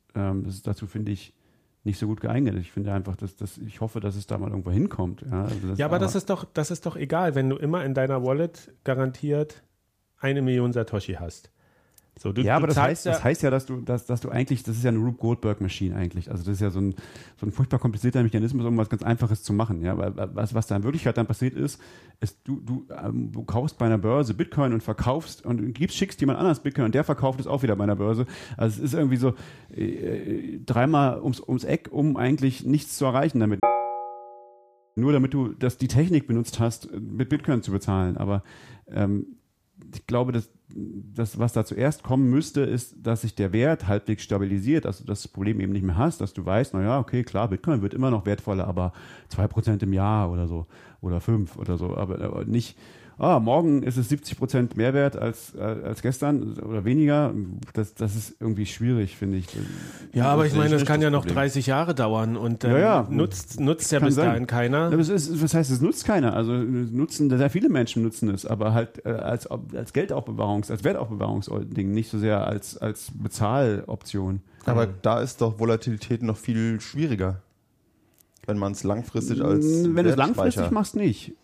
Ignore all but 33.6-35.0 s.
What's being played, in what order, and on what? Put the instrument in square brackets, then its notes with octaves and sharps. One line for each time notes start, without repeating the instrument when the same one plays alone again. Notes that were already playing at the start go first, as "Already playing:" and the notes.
[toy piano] F#4 B4 D5 G5 G#5 D#6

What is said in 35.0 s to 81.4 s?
Nur damit du das die Technik benutzt hast, mit Bitcoin zu bezahlen. Aber ähm, ich glaube, dass das, was da zuerst kommen müsste, ist, dass sich der Wert halbwegs stabilisiert, also dass du das Problem eben nicht mehr hast, dass du weißt, na ja, okay, klar, Bitcoin wird immer noch wertvoller, aber zwei Prozent im Jahr oder so oder fünf oder so, aber, aber nicht, ah, morgen ist es 70 Prozent mehr wert als, als gestern oder weniger. Das, das ist irgendwie schwierig, finde ich. Ja, aber ich meine, das kann das ja noch Problem. 30 Jahre dauern und ähm, Ja, ja. nutzt, nutzt ja bis sein. dahin keiner. Es ist, was heißt, es nutzt keiner. Also nutzen, sehr viele Menschen nutzen es, aber halt äh, als, als Geldaufbewahrungs-, als Wertaufbewahrungsding, nicht so sehr als, als Bezahloption. Aber da ist doch Volatilität noch viel schwieriger. Wenn man es langfristig als Wenn du es langfristig machst, nicht.